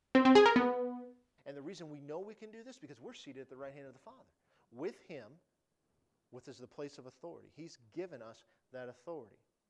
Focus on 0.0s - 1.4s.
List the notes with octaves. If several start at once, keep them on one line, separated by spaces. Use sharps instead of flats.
C4
C4
G#4
A#4
B3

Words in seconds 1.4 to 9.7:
And the reason we know we can do this because we're seated at the right hand of the Father. With him, with is the place of authority. He's given us that authority.